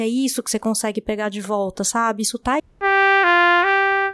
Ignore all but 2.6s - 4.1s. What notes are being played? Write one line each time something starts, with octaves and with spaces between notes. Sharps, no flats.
G4
F4
G4